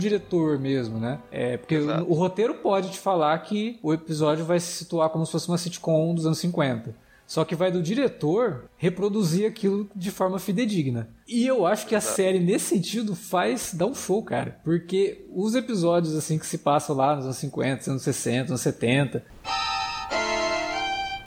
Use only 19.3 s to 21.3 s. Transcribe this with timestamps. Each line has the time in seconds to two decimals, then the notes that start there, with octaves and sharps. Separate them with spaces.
19.46 G5 A5 A#5 D#6 E6
20.11 A3 D#4 F4 E5 F6 C7
20.75 G5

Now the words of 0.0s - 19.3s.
diretor mesmo, né? É, porque o, o roteiro pode te falar que o episódio vai se situar como se fosse uma sitcom dos anos 50. Só que vai do diretor reproduzir aquilo de forma fidedigna. E eu acho que a série, nesse sentido, faz dar um show, cara. Porque os episódios, assim, que se passam lá nos anos 50, anos 60, anos 70,